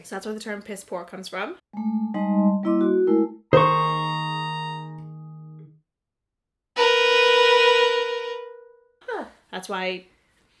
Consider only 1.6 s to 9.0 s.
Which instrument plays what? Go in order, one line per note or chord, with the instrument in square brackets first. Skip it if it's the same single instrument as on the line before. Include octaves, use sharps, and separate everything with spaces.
[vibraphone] G#3 A3
G3 G#3 D#4 D#5 A5 C6
G3 A#3 E4 D#5 C6 D6
F#4
G#3 A3 E4 A#4
[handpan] D#3 [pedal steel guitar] G#4 C#6 [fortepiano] C5 [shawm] A#5
[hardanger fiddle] A#4 B4